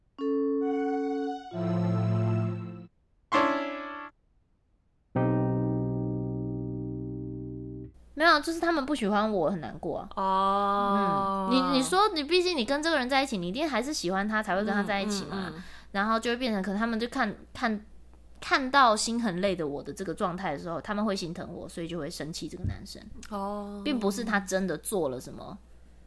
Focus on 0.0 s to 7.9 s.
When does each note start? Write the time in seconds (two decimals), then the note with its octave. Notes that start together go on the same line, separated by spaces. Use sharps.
0.19 C#4 A4
0.60 F#5
1.51 A2 F3 F4 E5 E6
3.32 C#4 D4 E4 C6 C#6
5.15 B1 C4 D#4 G4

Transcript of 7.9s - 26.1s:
没有，就是他们不喜欢我，很难过啊。哦，嗯，你你说你毕竟你跟这个人在一起，你一定还是喜欢他才会跟他在一起嘛。嗯嗯嗯，然后就会变成，可能他们就看看看到心很累的我的这个状态的时候，他们会心疼我，所以就会生气这个男生。哦，并不是他真的做了什么